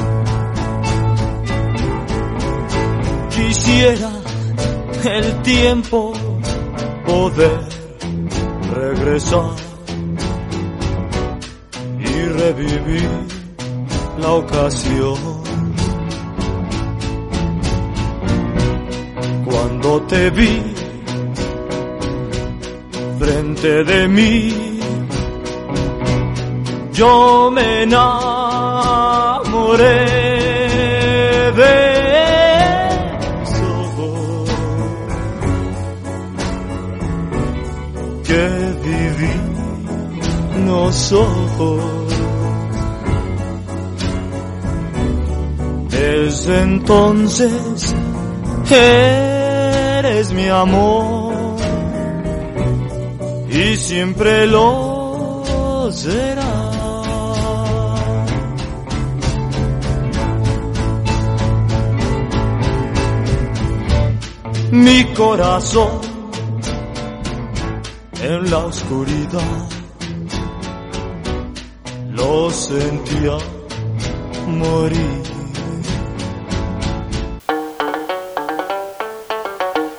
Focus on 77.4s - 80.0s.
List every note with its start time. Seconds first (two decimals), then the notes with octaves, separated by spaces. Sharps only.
77.49 D#3
77.80 D3
77.88 F#3
77.94 D#3
78.09 F#3
78.37 D3
78.49 D#3
78.59 F#3
78.70 G3
79.00 A3
79.30 A3
79.45 G3
79.60 F#3
79.75 D#3